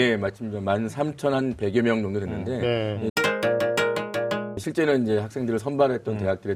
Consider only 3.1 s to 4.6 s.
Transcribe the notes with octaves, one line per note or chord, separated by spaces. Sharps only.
A#4
G#3 C5
A#2
A#2
G#3 A#4
G#3
A#2
G#3